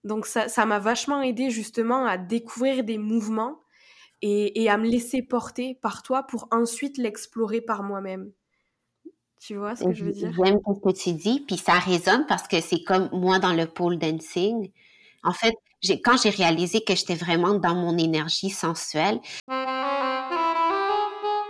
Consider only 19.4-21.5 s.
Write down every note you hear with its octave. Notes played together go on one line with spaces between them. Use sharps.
C4
C4
C#4
C4
F4
E4
E4
G4
G#4
G#4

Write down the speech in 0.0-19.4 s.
Donc ça, ça m'a vachement aidé justement à découvrir des mouvements et, à me laisser porter par toi pour ensuite l'explorer par moi-même. Tu vois ce que je veux dire? J'aime ce que tu dis, puis ça résonne parce que c'est comme moi dans le pole dancing. En fait, quand j'ai réalisé que j'étais vraiment dans mon énergie sensuelle,